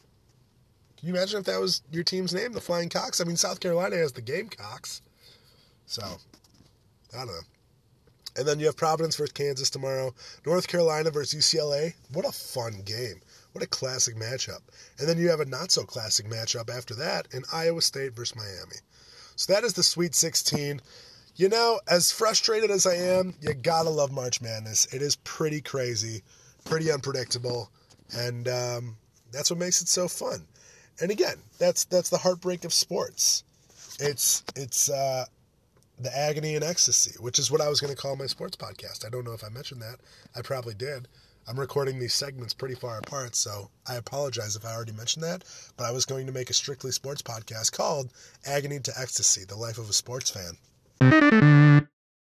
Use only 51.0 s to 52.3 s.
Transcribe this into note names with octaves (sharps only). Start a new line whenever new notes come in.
C3
D#4
D4
A3
D3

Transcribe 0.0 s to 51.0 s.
Can you imagine if that was your team's name, the Flying Cocks? I mean, South Carolina has the Gamecocks. So, I don't know. And then you have Providence versus Kansas tomorrow. North Carolina versus UCLA. What a fun game. What a classic matchup. And then you have a not so classic matchup after that in Iowa State versus Miami. So that is the Sweet 16. You know, as frustrated as I am, you gotta love March Madness. It is pretty crazy, pretty unpredictable, and um, that's what makes it so fun. And again, that's that's the heartbreak of sports. It's it's uh, the agony and ecstasy, which is what I was going to call my sports podcast. I don't know if I mentioned that. I probably did. I'm recording these segments pretty far apart, so I apologize if I already mentioned that. But I was going to make a strictly sports podcast called Agony to Ecstasy The Life of a Sports Fan.